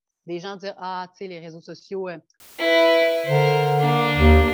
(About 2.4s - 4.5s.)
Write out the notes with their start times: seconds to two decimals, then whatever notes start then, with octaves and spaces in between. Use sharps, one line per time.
2.59 E4 B4
3.26 D3 A#4 C5
3.79 A#3 D4
4.17 D#2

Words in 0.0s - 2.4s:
des gens dire Ah, tu sais, les réseaux sociaux, euh,